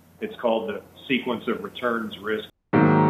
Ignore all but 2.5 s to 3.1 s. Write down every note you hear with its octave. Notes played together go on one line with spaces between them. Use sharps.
G#2 D#3 F#3 A#3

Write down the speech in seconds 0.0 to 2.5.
It's called the sequence of returns risk.